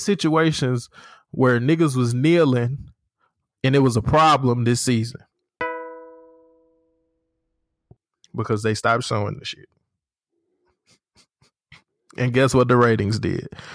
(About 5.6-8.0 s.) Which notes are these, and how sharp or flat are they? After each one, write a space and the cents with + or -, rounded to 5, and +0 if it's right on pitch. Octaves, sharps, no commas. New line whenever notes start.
E4 -35 B4 +0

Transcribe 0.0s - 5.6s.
situations where niggas was kneeling and it was a problem this season